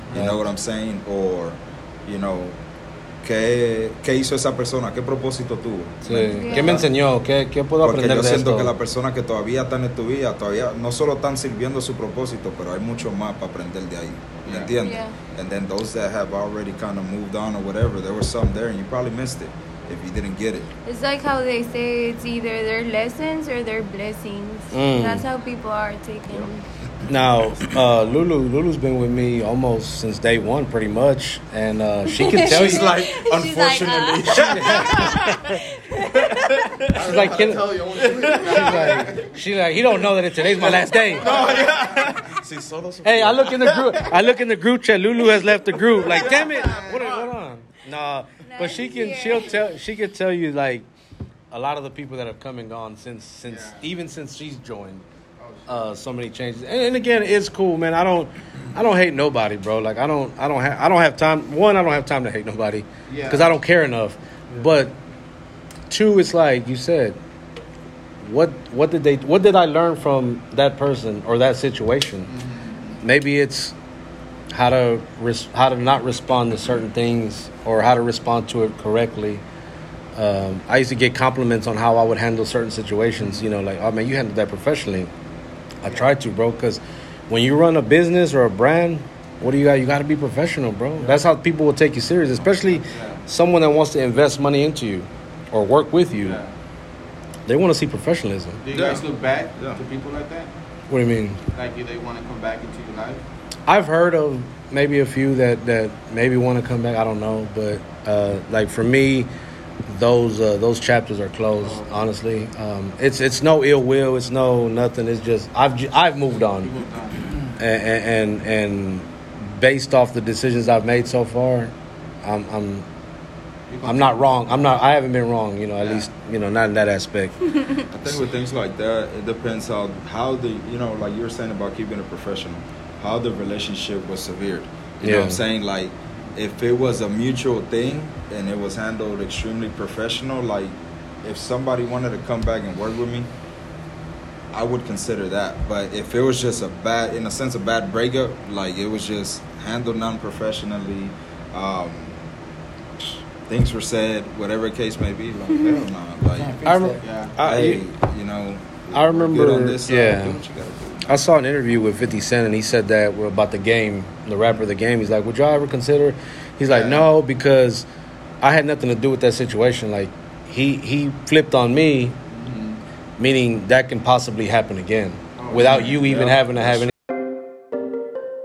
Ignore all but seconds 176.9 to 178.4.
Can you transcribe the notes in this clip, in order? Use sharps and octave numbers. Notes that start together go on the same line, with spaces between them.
C4 G4 C5 F5
C4 G4 A#4 D5
A#4
C5